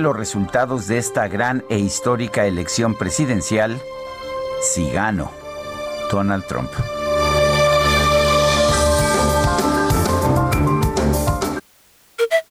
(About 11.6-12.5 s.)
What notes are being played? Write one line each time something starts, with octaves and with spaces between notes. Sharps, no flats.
A#4
E5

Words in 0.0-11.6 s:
los resultados de esta gran e histórica elección presidencial si gano. Donald Trump.